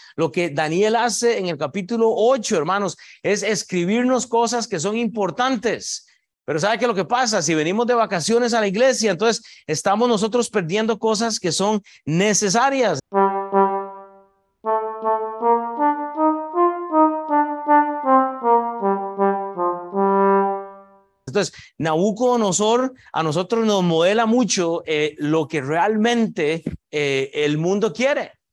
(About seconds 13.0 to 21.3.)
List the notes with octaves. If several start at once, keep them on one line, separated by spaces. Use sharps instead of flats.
G3
G3
A3
A3
A#3
D4
D#4
F4
D#4
D4
D4
C4
A#3
G3
G3
F3
G3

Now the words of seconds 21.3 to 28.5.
Entonces, Nabucodonosor a nosotros nos modela mucho eh, lo que realmente eh, el mundo quiere.